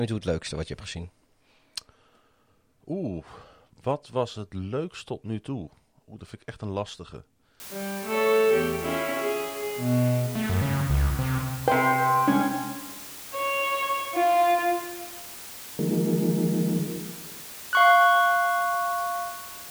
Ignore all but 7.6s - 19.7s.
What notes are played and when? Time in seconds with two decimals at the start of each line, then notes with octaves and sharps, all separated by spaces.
7.70 G3
8.06 A3 A4 C#5
8.51 E2 G4
8.81 C#4 E4 F4
9.19 G#4
9.77 B2
10.35 A3
10.49 F#2
10.61 C#3
10.90 C#2
11.19 C3
11.68 C3 B4 C5 E5 G5
12.28 C2 G#3 C#4 D4
13.34 C#5
14.15 F4
15.79 D#3 F3 G#3 A#3
17.73 F5 C#6 F#6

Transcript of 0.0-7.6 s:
nu toe het leukste wat je hebt gezien? Oeh, wat was het leukst tot nu toe? Oeh, dat vind ik echt een lastige.